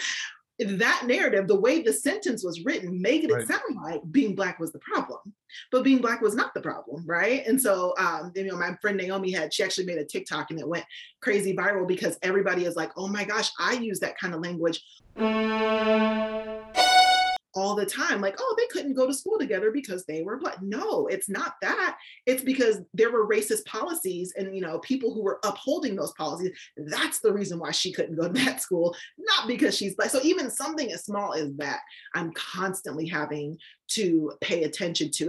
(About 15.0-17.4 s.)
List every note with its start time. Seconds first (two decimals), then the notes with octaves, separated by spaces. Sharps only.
15.20 A3
16.77 F#5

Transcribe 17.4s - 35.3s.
all the time like oh they couldn't go to school together because they were black no it's not that. It's because there were racist policies and you know people who were upholding those policies. That's the reason why she couldn't go to that school not because she's black so even something as small as that i'm constantly having to pay attention to.